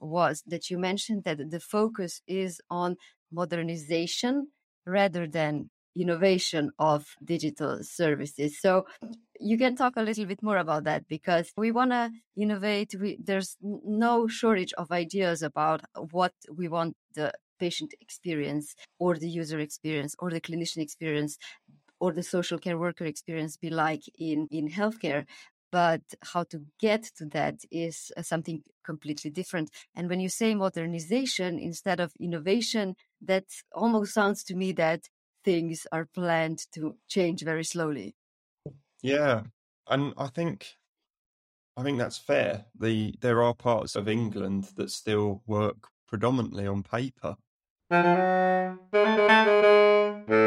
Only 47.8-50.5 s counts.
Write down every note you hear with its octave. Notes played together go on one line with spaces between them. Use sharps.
F3
F3
F#3
G#3
A3
G#3
A3
G#3
G#3
A2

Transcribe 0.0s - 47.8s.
was that you mentioned that the focus is on modernization rather than innovation of digital services. So you can talk a little bit more about that because we want to innovate. We, there's no shortage of ideas about what we want the patient experience or the user experience or the clinician experience or the social care worker experience be like in, in healthcare. but how to get to that is uh, something completely different. And when you say modernization instead of innovation, that almost sounds to me that things are planned to change very slowly. Yeah. And I think I think that's fair. The there are parts of England that still work predominantly on paper.